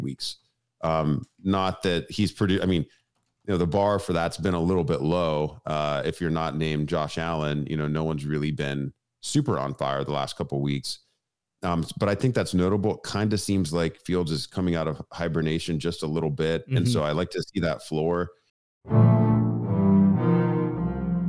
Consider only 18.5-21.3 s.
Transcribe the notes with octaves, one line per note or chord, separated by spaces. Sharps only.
F#1 A#2 D3 F3 A3
C#2
G2 E3 G3
B2 D#3 F3
C2 F3